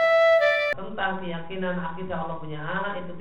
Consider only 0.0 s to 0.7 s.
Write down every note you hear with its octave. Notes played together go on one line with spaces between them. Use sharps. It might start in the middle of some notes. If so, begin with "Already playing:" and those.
Already playing: E5
D5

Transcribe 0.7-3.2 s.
tentang keyakinan akidah Allah punya anak itu